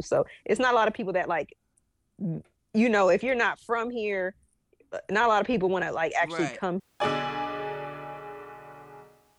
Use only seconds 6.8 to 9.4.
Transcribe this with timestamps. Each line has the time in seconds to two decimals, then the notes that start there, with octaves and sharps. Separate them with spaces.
7.00 B1 D3 G#4 D5 G#5